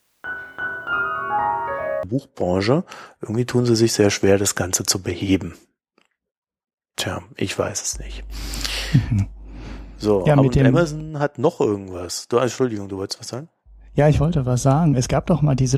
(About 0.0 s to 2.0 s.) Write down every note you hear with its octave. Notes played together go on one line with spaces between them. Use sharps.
F#6
F#6
F6
D#6
C#6
G#5
A#5
C#5
D#5